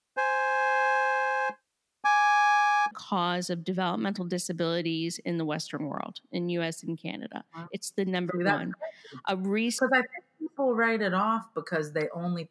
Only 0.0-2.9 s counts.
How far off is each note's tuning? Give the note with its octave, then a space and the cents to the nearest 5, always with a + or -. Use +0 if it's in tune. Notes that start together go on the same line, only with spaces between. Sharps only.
C5 +0 G#5 +0
G#5 +0 D6 +0